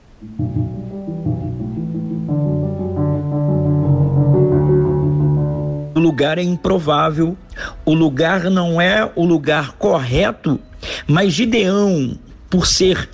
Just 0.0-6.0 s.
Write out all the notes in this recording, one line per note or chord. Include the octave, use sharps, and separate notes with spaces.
A2
B1
B1
G3
G3
E3
B1
B1
A2
E3
A2
E3
D3
F#2
G3
F#2
D3
D3
D3
F#2
D3
F#1
F#1
D3
F#3
D2
F#3
D2
D2
D2
D3
D2